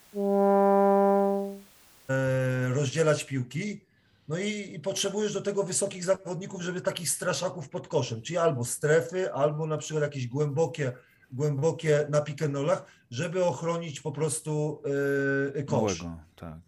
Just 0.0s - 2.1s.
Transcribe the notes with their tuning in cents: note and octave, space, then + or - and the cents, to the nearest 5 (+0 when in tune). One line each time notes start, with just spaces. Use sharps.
G3 +20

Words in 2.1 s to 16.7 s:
rozdzielać piłki. No i, i potrzebujesz do tego wysokich zawodników, żeby takich straszaków pod koszem, czyli albo strefy, albo na przykład jakieś głębokie, głębokie na rollach, żeby ochronić po prostu e, kosz. Małego, tak.